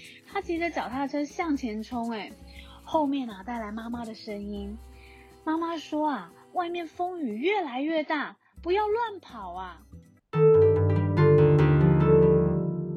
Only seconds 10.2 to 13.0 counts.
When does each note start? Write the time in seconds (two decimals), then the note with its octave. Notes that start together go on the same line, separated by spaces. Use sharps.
10.33 D#3 A4
10.54 G2
10.62 G4
10.76 G2
10.89 G4
10.96 G3
11.17 D3 F4
11.38 D#2
11.58 D#2 G4
11.81 F3
12.00 G3 A4
12.22 G3